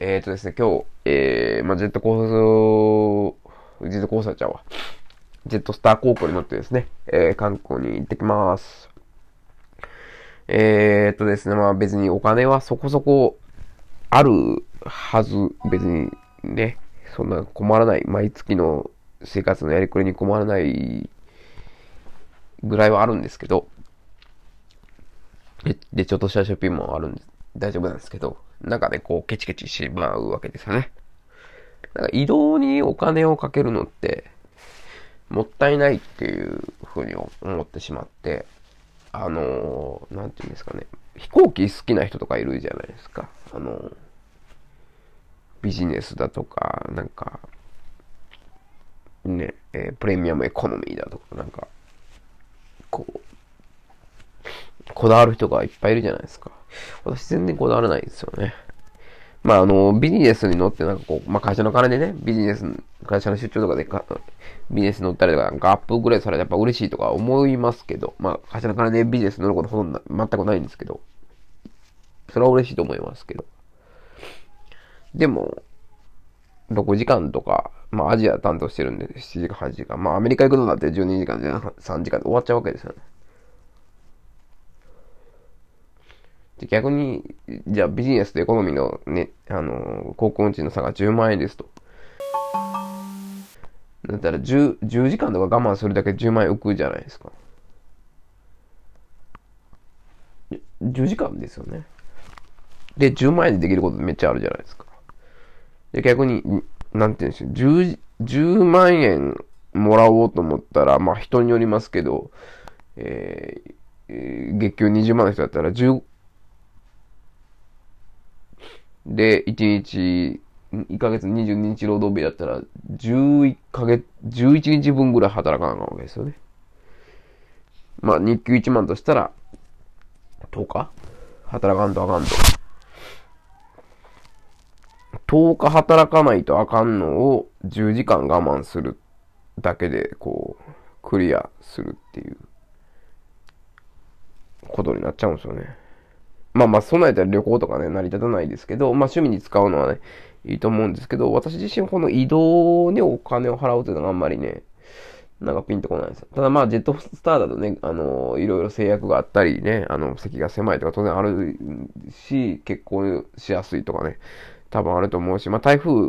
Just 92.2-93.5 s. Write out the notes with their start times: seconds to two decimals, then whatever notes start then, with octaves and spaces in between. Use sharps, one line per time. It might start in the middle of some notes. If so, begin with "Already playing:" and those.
Already playing: C#5
92.34 A5 C#6
92.54 G3 A5 C#6
92.74 A#5 D6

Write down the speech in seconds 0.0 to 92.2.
えーとですね、今日、えー、まあ、ジェットコース、ジェットコースターちゃうわ。ジェットスター航空に乗ってですね、えー、韓国に行ってきます。えーとですね、まあ別にお金はそこそこあるはず、別にね、そんな困らない、毎月の生活のやりくりに困らないぐらいはあるんですけど、で、ちょっとした出品もあるんで、大丈夫なんですけど、なんかね、こう、ケチケチしまうわけですよね。なんか移動にお金をかけるのって、もったいないっていうふうに思ってしまって、あのー、なんていうんですかね、飛行機好きな人とかいるじゃないですか。あのー、ビジネスだとか、なんか、ね、えー、プレミアムエコノミーだとか、なんか、こう、こだわる人がいっぱいいるじゃないですか。私全然こだわらないですよね。まあ、あの、ビジネスに乗ってなんかこう、まあ会社の金でね、ビジネス、会社の出張とかでかビジネス乗ったりとか、なんかアップグレードされてやっぱ嬉しいとか思いますけど、まあ会社の金でビジネス乗ることほとんど全くないんですけど、それは嬉しいと思いますけど。でも、6時間とか、まあアジア担当してるんで、7時間、8時間。まあアメリカ行くのだって12時間じゃ、3時間で終わっちゃうわけですよね。で、逆に、じゃあビジネスとエコノミーのね、あの、航空運賃の差が10万円ですと。